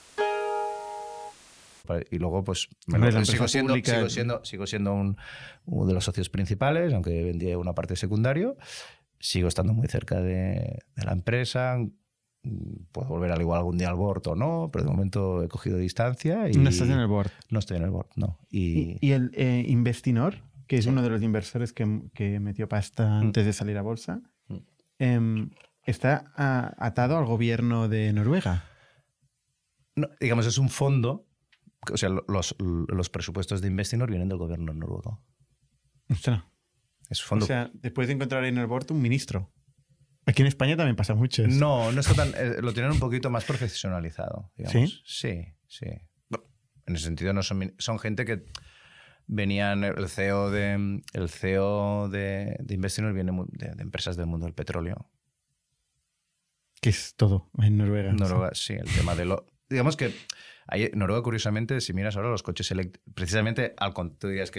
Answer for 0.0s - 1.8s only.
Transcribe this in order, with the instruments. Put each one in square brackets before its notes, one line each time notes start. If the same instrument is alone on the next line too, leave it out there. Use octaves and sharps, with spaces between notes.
[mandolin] G#4 A#4 D#5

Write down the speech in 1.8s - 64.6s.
para... Y luego pues me lo- la sigo, siendo, pública- sigo, siendo, sigo siendo un, uno de los socios principales, aunque vendía una parte secundario, sigo estando muy cerca de, de la empresa, Mm, puedo volver al igual algún día al board o no, pero de momento he cogido distancia y No estás en el board. no estoy en el board, no. Y, ¿Y, el eh, Investinor, que es uno de los inversores que, que metió pasta antes de salir a bolsa, Mm. em, está a- atado al gobierno de Noruega. no, digamos, es un fondo, o sea, los, los presupuestos de Investinor vienen del gobierno noruego. Ostras. Es fondo... O sea, después de encontrar en el board un ministro. Aquí en España también pasa mucho. eso. no, no está tan... eh, lo tienen un poquito más profesionalizado, digamos. ¿Sí? Sí, sí. Bueno, en ese sentido no son, son gente que venían, el CEO de, el CEO de, de Investinor viene de empresas del mundo del petróleo. Que es todo en Noruega. Noruega, sí, el tema de lo. Digamos que ahí, Noruega, curiosamente, si miras ahora los coches eléctricos, precisamente al con- tú dirías que